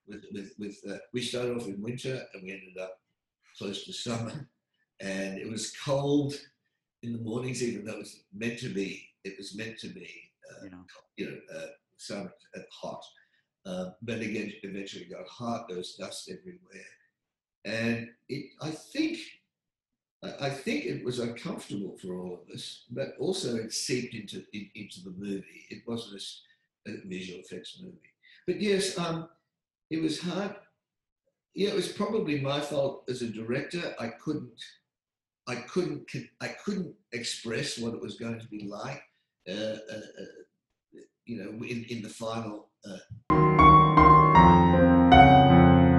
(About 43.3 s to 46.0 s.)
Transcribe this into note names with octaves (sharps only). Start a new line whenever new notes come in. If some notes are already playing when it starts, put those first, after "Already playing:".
Already playing: D#3 F#3 C6
D#3 C#6
D#3 C6
F2 A#5
C4
C#3 F#5
F2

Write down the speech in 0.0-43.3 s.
With with, with uh, we started off in winter and we ended up close to summer and it was cold in the mornings, even though it was meant to be. It was meant to be, uh, yeah. you know, uh, summer uh, hot. Uh, but again, eventually got hot. There was dust everywhere, and it. I think, I think it was uncomfortable for all of us, but also it seeped into in, into the movie. It wasn't a, a visual effects movie, but yes, um, it was hard. Yeah, it was probably my fault as a director. I couldn't I couldn't I couldn't express what it was going to be like, uh, uh, uh, you know, in, in the final uh,